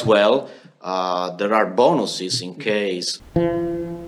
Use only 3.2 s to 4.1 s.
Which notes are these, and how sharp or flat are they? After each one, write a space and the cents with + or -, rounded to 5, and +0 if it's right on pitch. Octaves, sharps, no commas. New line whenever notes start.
F3 -45